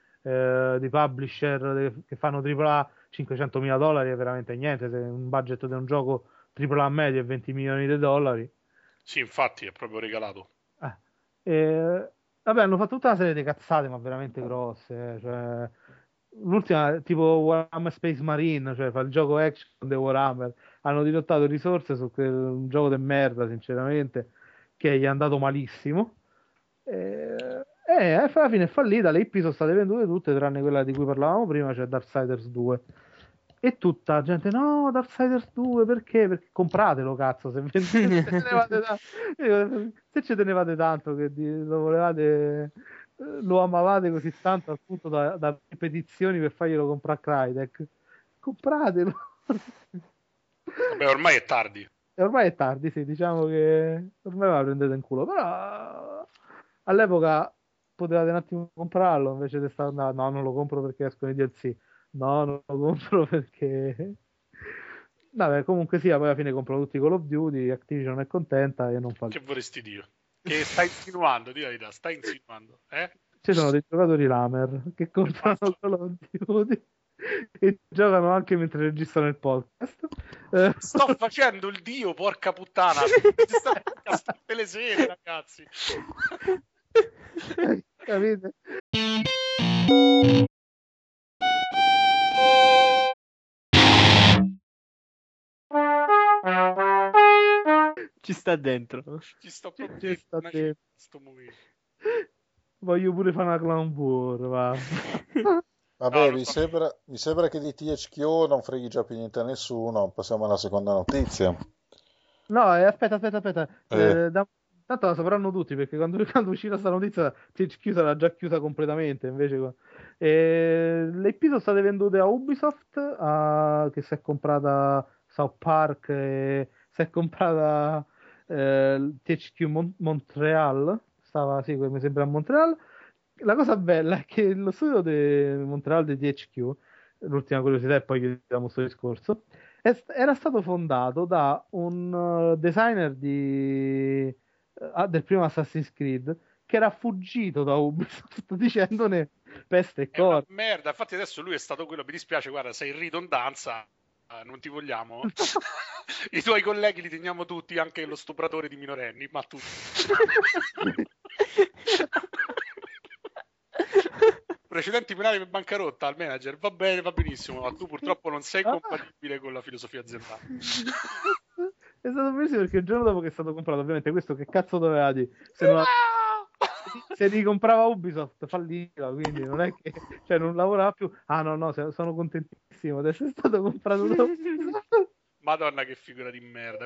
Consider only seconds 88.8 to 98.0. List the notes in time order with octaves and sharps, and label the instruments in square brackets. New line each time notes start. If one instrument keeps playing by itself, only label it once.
[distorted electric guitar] A3
C5
F3 A#3
[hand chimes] C#4 B4 [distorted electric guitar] F#5
[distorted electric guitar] B1 A2
[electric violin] F#5
G5
C5 G5
[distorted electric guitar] F2 G#2
[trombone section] D4
G#4
F#3
G3
G#4
D#4